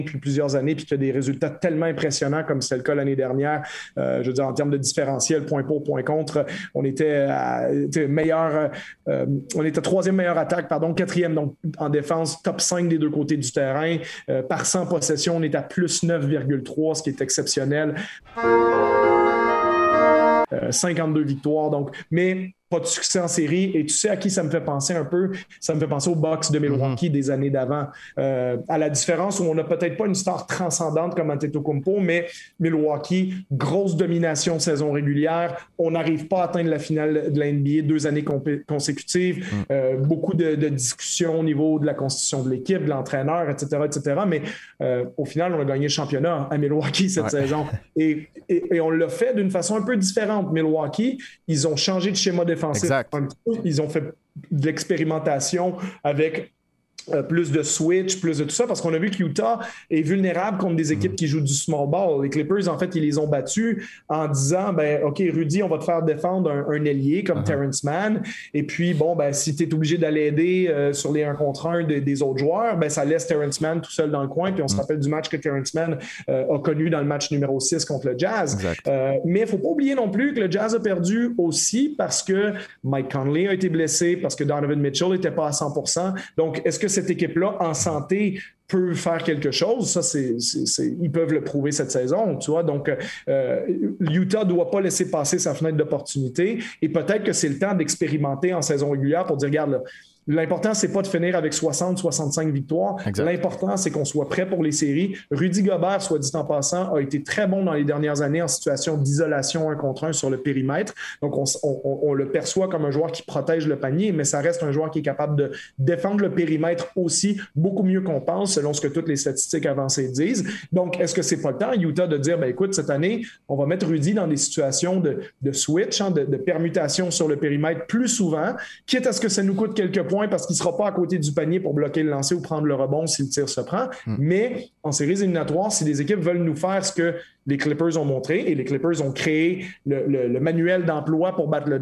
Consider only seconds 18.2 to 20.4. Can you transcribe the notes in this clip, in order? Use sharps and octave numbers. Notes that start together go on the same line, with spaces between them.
A#3
F4 A#4
A#3
G#4 C5
A#3
F4 G#4 A#4
A#3
D#5
F4
D#5
A#3 D#4
A#3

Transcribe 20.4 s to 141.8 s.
52 euh, victoires. Donc, mais pas de succès en série. Et tu sais à qui ça me fait penser un peu? Ça me fait penser au box de Milwaukee mhm. des années d'avant. Euh, à la différence où on n'a peut-être pas une star transcendante comme Antetokounmpo, mais Milwaukee, grosse domination saison régulière. On n'arrive pas à atteindre la finale de la NBA deux années consécutives. Mhm. Euh, beaucoup de, discussions au niveau de la constitution de l'équipe, de l'entraîneur, etc., etc. Mais euh, au final, on a gagné le championnat à Milwaukee cette saison. Et, et, et on l'a fait d'une façon un peu différente. Milwaukee, ils ont changé de schéma défensif ils ont fait de l'expérimentation avec euh, plus de switch, plus de tout ça, parce qu'on a vu que Utah est vulnérable contre des équipes qui jouent du small ball. Les Clippers, en fait, ils les ont battus en disant, ben, OK, Rudy, on va te faire défendre un, ailier comme uh-huh. Terrence Mann. Et puis, bon, ben, si tu es obligé d'aller aider euh, sur les 1 contre 1 des autres joueurs, ben, ça laisse Terrence Mann tout seul dans le coin. Puis on se mm. rappelle du match que Terrence Mann euh, a connu dans le match numéro 6 contre le Jazz. mais il faut pas oublier non plus que le Jazz a perdu aussi parce que Mike Conley a été blessé, parce que Donovan Mitchell n'était pas à 100% Donc, est-ce que cette équipe-là, en santé, peut faire quelque chose. Ça, c'est, ils peuvent le prouver cette saison, tu vois. Donc, euh, Utah doit pas laisser passer sa fenêtre d'opportunité et peut-être que c'est le temps d'expérimenter en saison régulière pour dire, regarde, L'important, c'est pas de finir avec 60, 65 victoires. L'important, c'est qu'on soit prêt pour les séries. Rudy Gobert, soit dit en passant, a été très bon dans les dernières années en situation d'isolation un contre un sur le périmètre. Donc, on, le perçoit comme un joueur qui protège le panier, mais ça reste un joueur qui est capable de défendre le périmètre aussi beaucoup mieux qu'on pense, selon ce que toutes les statistiques avancées disent. Donc, est-ce que c'est pas le temps, Utah, de dire, ben écoute, cette année, on va mettre Rudy dans des situations de, switch, hein, de, de permutation sur le périmètre plus souvent, quitte à ce que ça nous coûte quelques parce qu'il ne sera pas à côté du panier pour bloquer le lancer ou prendre le rebond si le tir se prend. Hmm. Mais en séries éliminatoires, si les équipes veulent nous faire ce que les Clippers ont montré et les Clippers ont créé le, manuel d'emploi pour battre le